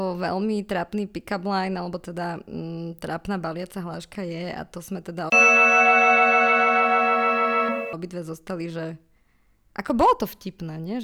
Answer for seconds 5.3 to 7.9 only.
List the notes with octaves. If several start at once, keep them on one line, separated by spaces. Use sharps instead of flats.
A#3 C#5 E5 F#5 E7